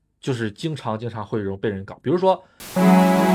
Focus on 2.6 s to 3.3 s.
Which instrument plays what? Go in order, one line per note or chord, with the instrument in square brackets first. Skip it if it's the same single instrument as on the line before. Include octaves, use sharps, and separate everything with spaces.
[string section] E3 G#3 C#4 E4 G#4 [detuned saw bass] F#3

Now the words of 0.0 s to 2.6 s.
就是经常经常会容被人搞，比如说。